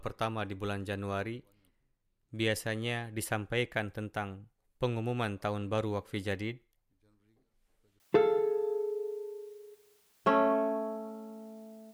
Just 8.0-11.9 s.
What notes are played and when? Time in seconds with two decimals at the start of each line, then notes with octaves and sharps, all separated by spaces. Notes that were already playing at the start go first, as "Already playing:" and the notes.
8.14 G#4 A4 F5
10.26 A3 C#4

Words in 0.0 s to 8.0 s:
pertama di bulan Januari biasanya disampaikan tentang pengumuman tahun baru Wakfi Jadid.